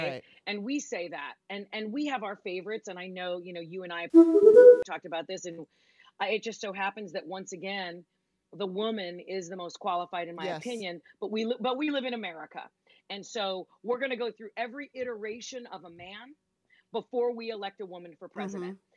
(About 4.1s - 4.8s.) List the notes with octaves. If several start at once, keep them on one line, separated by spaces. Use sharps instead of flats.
E4
G#4
A4
B4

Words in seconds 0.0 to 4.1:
Right. And we say that. And and we have our favorites and I know, you know, you and I have